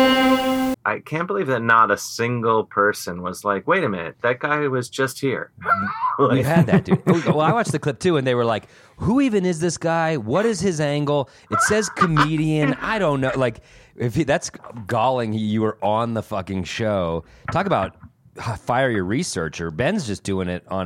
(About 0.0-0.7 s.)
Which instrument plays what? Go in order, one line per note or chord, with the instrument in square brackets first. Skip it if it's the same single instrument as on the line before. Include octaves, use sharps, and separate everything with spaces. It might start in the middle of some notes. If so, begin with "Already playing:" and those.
Already playing: [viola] C4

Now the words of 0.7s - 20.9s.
I can't believe that not a single person was like, "Wait a minute, that guy was just here." We've had that, dude. Well, I watched the clip too, and they were like, "Who even is this guy? What is his angle? It says comedian. I don't know. Like, if he, that's galling, you were on the fucking show. Talk about uh, fire your researcher. Ben's just doing it on